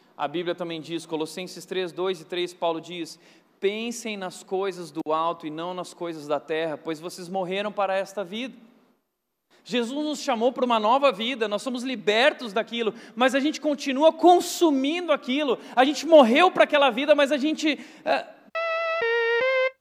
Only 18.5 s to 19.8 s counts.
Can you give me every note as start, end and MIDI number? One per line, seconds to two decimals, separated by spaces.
18.55 19.01 76
19.01 19.40 70
19.41 19.67 72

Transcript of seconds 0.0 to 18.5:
a Bíblia também diz, Colossenses 3, 2 e 3, Paulo diz: Pensem nas coisas do alto e não nas coisas da terra, pois vocês morreram para esta vida. Jesus nos chamou para uma nova vida, nós somos libertos daquilo, mas a gente continua consumindo aquilo. A gente morreu para aquela vida, mas a gente é,